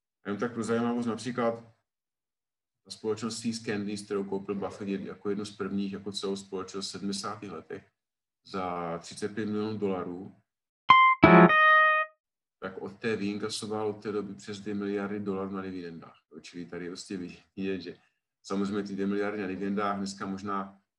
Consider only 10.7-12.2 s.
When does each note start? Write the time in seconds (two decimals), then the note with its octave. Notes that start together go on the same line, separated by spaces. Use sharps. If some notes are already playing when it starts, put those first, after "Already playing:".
10.90 C6
11.24 F3 F#3 G#3 E4
11.49 D#5